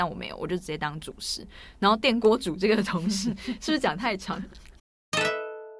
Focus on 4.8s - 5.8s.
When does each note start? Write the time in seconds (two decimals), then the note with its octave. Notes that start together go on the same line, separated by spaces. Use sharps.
5.13 D#5
5.17 A4
5.21 B4
5.25 E5